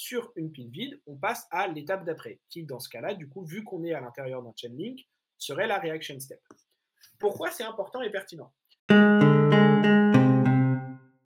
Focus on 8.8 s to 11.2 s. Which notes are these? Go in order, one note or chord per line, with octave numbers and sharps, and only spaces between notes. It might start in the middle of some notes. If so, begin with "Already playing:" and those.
G#3
D3
G#3
G#3
C3
C3